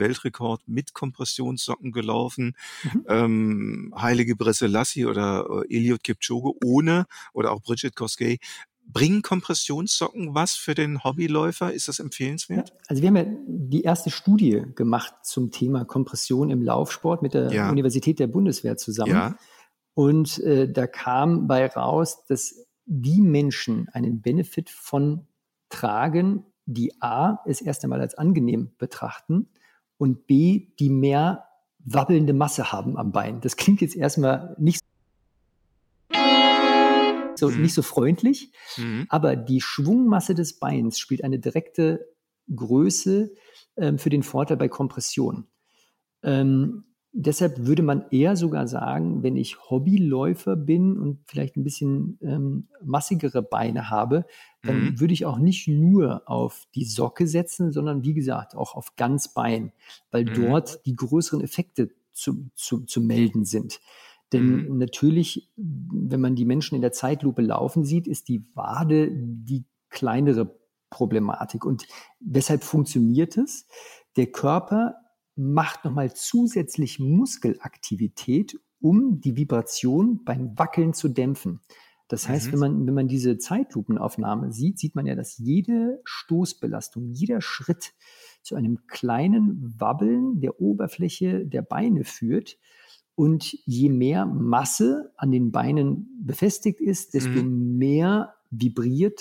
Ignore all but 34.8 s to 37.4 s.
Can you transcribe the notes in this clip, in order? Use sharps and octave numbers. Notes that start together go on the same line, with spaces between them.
C4 C#4 E4 G#4